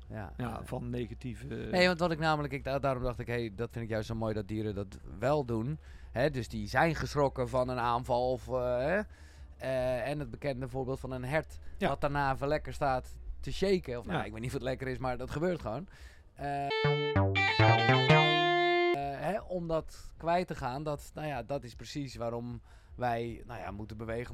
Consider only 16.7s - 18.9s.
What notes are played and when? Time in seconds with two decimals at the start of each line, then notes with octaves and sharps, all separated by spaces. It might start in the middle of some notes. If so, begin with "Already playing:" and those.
Already playing: A4
16.84 D3
17.16 G2
17.37 G4
17.48 A4
17.59 A2
17.63 G4
17.68 A#2
17.79 G4
17.89 C3
17.94 A4
18.10 D#3 F4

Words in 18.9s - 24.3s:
hè, om dat kwijt te gaan, dat, nou ja, dat is precies waarom wij nou ja, moeten bewegen.